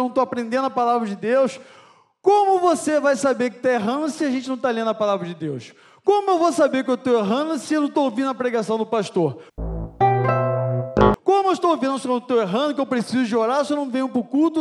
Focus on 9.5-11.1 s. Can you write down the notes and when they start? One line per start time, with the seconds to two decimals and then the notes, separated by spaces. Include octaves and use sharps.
9.58 A1
10.00 B2 G4 G5
10.24 C5 E5
10.97 G#1 B2 G#3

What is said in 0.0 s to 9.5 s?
não estou aprendendo a palavra de Deus. Como você vai saber que está errando se a gente não está lendo a palavra de Deus? Como eu vou saber que eu estou errando se eu não estou ouvindo a pregação do pastor?